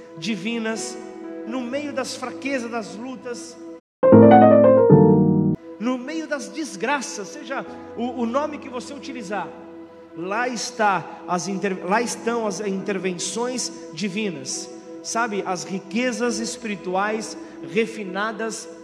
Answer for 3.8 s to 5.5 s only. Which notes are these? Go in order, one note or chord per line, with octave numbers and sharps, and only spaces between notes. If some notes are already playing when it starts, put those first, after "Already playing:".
C5
A2 A3 C4 A#4
D5
F#5
D#5
D5
C5
A#4
G2 D#3 F#3 A#3 A4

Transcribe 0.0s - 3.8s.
divinas no meio das fraquezas, das lutas,